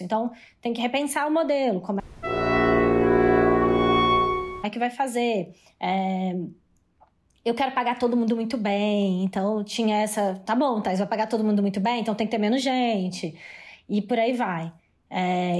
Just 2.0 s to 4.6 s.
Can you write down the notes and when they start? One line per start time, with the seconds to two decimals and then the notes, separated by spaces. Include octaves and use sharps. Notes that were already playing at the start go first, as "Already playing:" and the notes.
2.24 A#1 F#4 E5
3.02 E4
3.61 C#6